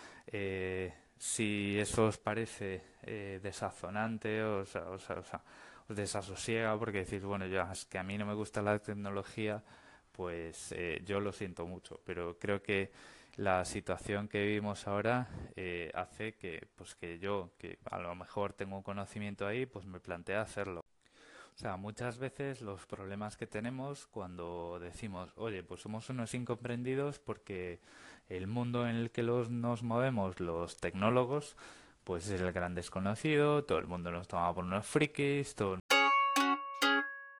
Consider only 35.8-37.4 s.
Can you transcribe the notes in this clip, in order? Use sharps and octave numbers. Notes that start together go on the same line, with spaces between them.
C#4 G#4 C#5
C#4 F#4
C#4 G#4